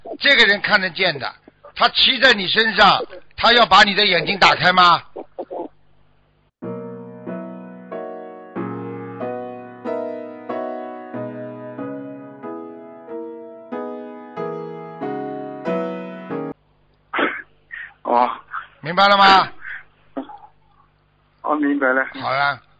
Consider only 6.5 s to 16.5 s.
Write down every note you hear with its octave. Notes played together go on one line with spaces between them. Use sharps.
B2 F#3 A#3
F#3 B3 E4 B4 E5
A#3 D#4 F#4 C#5 E5
A#2 F#3 C#4 G#4
B3 F#4 B4 D#5
B3 D#4 A#4 E5
B3 D#4 F#4 C#5 E5
B2 G#3 D#4
C#3 G#3 C#4 G#4 B4
B3 E4 G#4
A#3 E4 A#4
B3 D#4 G#4
E3 A#3 E4 G#4
C#3 G#3 D#4 F#4
F#3 B3 E4 B4 E5
D#3 A#3 C#4 G#4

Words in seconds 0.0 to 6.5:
这个人看得见的，他骑在你身上，他要把你的眼睛打开吗？